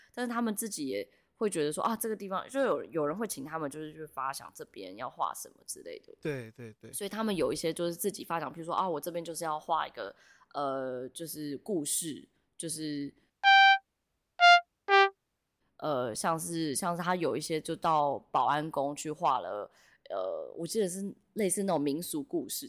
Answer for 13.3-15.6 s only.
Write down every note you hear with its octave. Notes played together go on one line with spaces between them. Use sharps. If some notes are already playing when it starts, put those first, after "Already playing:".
G5
F5
G4